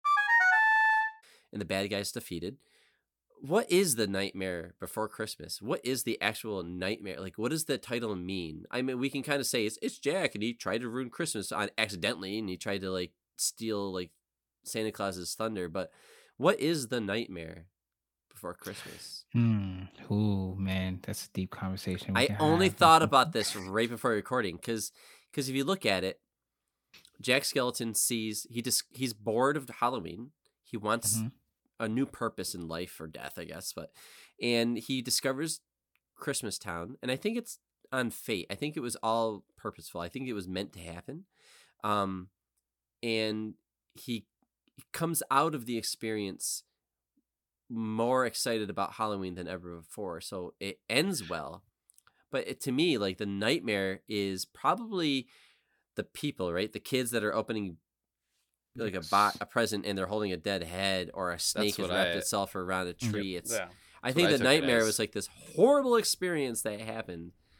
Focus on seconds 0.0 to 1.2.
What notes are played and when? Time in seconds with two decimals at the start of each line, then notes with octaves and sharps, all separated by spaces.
0.05 D6
0.17 G#5
0.28 A#5
0.40 F#5
0.52 A5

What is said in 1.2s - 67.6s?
and the bad guy's defeated what is the nightmare before christmas what is the actual nightmare like what does the title mean i mean we can kind of say it's, it's jack and he tried to ruin christmas on accidentally and he tried to like steal like santa claus's thunder but what is the nightmare before christmas hmm. Ooh, man, that's a deep conversation. i only have. thought about this right before recording because because if you look at it jack Skellington sees he just he's bored of halloween he wants Mhm. A new purpose in life or death, I guess. But and he discovers Christmas Town, and I think it's on fate. I think it was all purposeful. I think it was meant to happen. Um, and he, he comes out of the experience more excited about Halloween than ever before. So it ends well. But it, to me, like the nightmare is probably the people, right? The kids that are opening like a bo- a present and they're holding a dead head or a snake has wrapped I- itself around a tree. It's Yeah. I think what I the nightmare was like this horrible experience that happened.